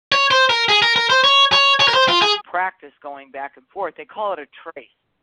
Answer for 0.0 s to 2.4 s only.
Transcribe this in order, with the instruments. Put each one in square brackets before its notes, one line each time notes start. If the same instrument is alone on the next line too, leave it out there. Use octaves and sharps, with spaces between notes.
[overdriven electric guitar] C#5
C5
A#4
G#4
A#4
A#4
C5
C#5
C#5
C#5
A#4
C5
F4
G#4